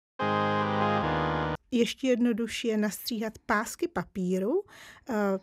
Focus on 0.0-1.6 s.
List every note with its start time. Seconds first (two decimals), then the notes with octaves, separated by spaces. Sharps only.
0.19 G#2 D#3 G#3 C4 G#4 C5
0.60 G4 B4
0.81 F4 G#4
0.95 G4
1.02 D#2 D#3 B3 D4 F4 G#4
1.34 G#4